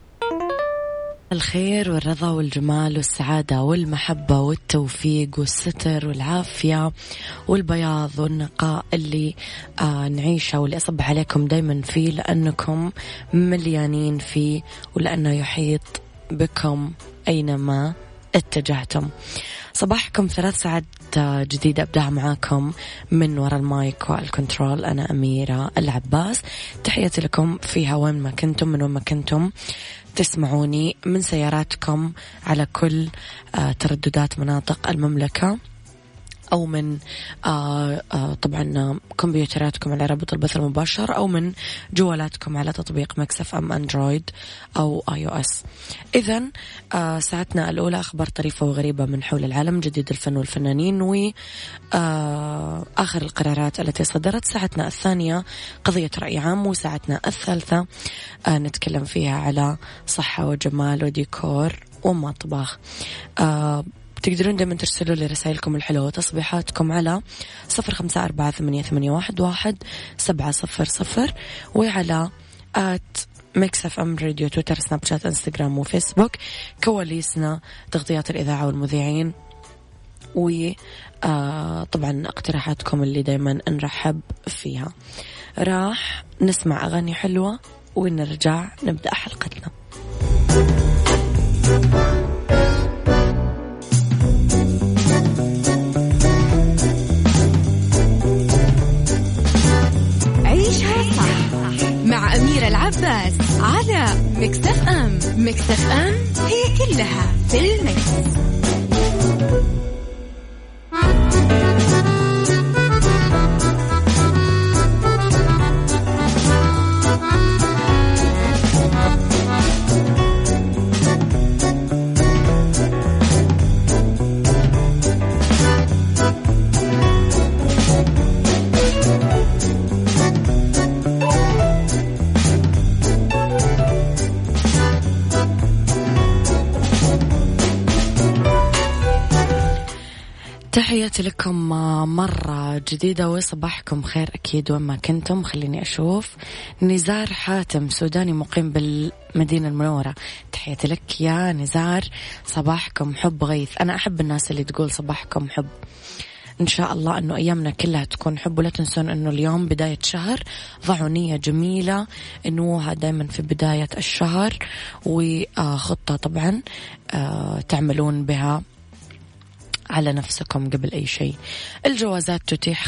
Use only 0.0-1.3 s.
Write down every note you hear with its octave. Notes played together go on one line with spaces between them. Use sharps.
A#4
E4
F4
C#5
D5